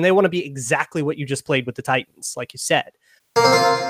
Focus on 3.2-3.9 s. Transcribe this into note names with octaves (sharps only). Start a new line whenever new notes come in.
A#3
C4
F4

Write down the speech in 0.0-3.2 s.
They want to be exactly what you just played with the Titans, like you said.